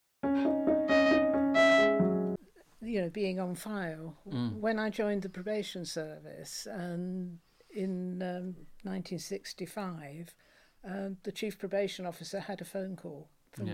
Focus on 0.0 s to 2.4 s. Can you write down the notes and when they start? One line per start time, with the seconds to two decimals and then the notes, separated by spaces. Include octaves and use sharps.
0.23 C#4
0.45 D#4
0.67 D#4
0.89 C#4 D#5
1.11 D#4
1.33 C#4
1.56 C#4 E5
1.78 G#3
1.99 F#3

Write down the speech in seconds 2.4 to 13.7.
you know being on file. Mm. When I joined the probation service, and in um, 1965 uh, the chief probation officer had a phone call from yeah.